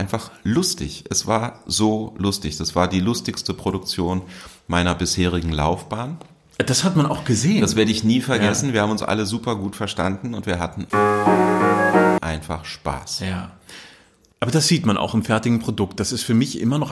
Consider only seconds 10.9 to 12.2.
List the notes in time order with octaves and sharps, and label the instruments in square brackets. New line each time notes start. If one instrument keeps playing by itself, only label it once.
[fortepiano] G#2 [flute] G#4
[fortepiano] F#3 D#4 [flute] G#4
[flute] F#4
G#4
[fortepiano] G#2 [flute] A#4
[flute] C#5
[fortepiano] F#3 D#4 [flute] A#4